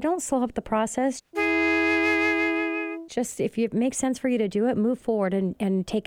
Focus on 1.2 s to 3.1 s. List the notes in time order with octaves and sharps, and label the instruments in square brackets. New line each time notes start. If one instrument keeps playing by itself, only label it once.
[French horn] E4 [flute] G#4